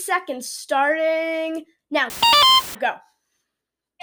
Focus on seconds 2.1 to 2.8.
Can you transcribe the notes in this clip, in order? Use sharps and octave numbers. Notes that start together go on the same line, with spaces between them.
A#5
D5
C6